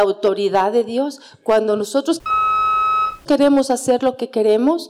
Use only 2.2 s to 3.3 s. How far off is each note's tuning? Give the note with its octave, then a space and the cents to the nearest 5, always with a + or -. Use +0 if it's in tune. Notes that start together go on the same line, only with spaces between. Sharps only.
E6 -45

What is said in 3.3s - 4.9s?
queremos hacer lo que queremos,